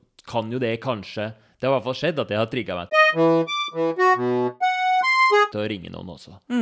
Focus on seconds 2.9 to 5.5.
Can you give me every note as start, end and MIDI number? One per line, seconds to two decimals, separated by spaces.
2.93 3.10 75
3.15 3.41 52
3.48 3.67 86
3.74 3.90 52
3.98 4.13 66
4.15 4.47 47
4.62 5.00 78
5.03 5.30 84
5.32 5.43 68